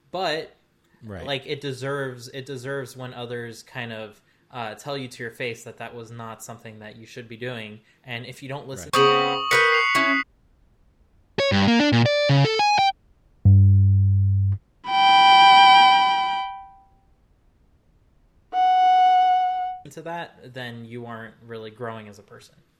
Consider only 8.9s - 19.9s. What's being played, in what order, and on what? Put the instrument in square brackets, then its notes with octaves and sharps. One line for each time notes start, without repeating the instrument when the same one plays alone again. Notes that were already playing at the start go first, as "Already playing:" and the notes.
[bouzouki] C#3 B3 C4 [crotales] C#6 D#6 F#7
[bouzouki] A#4 B4 G5 [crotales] F#6 B6 C#7
[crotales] C7 F7
[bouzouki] C#4 E4
[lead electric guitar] C#5
G2
A#3
D4
A#2
D5
C#3
A4
G#5
G5
[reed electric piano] G2
[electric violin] G5 B5
[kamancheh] F#5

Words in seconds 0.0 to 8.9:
But Right. like it deserves it deserves when others kind of uh, tell you to your face that that was not something that you should be doing and if you don't listen